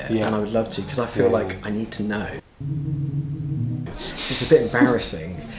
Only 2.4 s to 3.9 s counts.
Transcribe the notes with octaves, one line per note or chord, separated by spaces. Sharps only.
C#3
D#3
C#3
D#3
C#3
D#3
C#3
D#3
C#3
D#3
C#3
D#3
A#2 C#3
B2 D#3